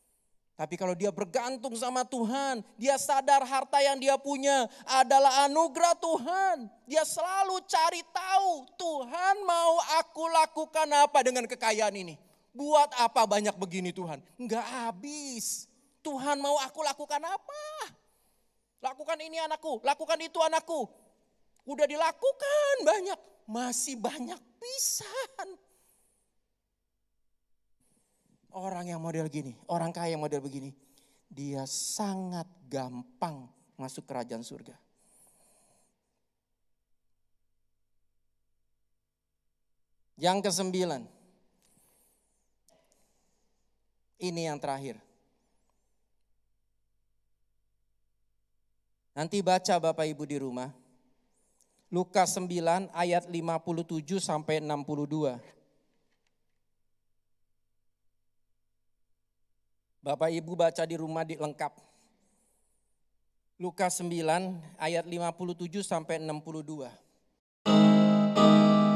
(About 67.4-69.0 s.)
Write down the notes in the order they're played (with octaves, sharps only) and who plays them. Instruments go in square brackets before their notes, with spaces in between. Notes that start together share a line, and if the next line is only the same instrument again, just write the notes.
[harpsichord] D#3 G#3 C4 E4
D#3 G#3 B3 E4 G4